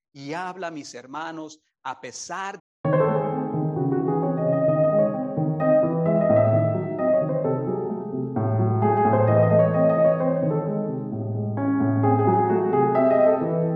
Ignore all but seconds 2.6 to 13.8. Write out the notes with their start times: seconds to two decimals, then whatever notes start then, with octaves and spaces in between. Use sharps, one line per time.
2.84 D#3 C#5
2.93 C5
3.00 A4
3.08 A3
3.15 G#4
3.31 C4
3.53 D#3
3.76 C#3 F#4
3.92 F#4
3.99 E3
4.08 G#4
4.22 C4 C#5
4.37 D#5
4.45 C#3
4.52 D#5
4.68 D#3 D#5
4.84 D#5
4.91 G#3
4.98 C#5
5.14 C4
5.37 D#3
5.60 C4 D#5
5.83 E3
6.05 G#3 E5
6.21 D#5
6.29 A2
6.36 E5
6.53 D#3
6.74 F#3
6.98 C4 D#5
7.13 C#5
7.21 D#3
7.29 C5
7.44 C3 A4
7.67 F#3 G#4
7.89 A3
8.12 C3
8.36 A2
8.59 F#3
8.82 A3 G#4
8.97 G#4
9.05 A2
9.13 C5
9.27 E3 D#5
9.42 D#5
9.51 A3
9.59 C#5
9.74 C4 D#5
9.89 D#5
9.96 E3
10.05 C#5
10.20 C4 C5
10.34 C#5
10.42 D#3
10.50 A4
10.66 G#3
10.88 C3
11.12 A2
11.34 G#3
11.57 C#4
11.80 A2
12.03 C4 G#4
12.19 G#4
12.27 F#3
12.33 G#4
12.49 A3 F#4
12.72 C3 G#4
12.95 C4 E5
13.10 D#5
13.18 C4
13.26 A4
13.41 E3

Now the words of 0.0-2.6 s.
y habla a mis hermanos a pesar